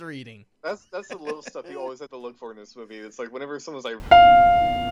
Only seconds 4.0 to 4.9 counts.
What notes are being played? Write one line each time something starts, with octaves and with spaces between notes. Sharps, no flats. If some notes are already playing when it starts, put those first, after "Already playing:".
F5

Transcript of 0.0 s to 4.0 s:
reading. That's that's the little stuff you always have to look for in this movie. It's like whenever someone's like